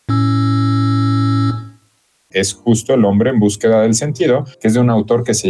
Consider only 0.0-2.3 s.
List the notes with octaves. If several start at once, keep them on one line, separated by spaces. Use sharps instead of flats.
A2 C#4 E6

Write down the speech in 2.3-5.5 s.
es justo El hombre en búsqueda del sentido, que es de un autor que se